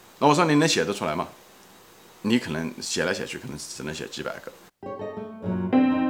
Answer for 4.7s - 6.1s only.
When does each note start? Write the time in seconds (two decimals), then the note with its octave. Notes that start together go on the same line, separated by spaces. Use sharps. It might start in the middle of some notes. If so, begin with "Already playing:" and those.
4.83 G4 C#5
4.99 A4 D#5
5.17 A3
5.42 F#2 A#2 F#3
5.73 C4 D4
5.91 F2 D#4